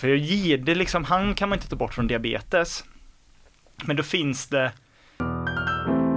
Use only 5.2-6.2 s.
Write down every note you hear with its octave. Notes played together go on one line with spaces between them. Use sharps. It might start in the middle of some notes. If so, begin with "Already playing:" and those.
Already playing: E2 B2 B3 D6 F6
G6
F6
E6 G6
C3 E3 A3 C4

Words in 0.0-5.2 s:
För Gide, liksom, han kan man inte ta bort från diabetes. Men då finns det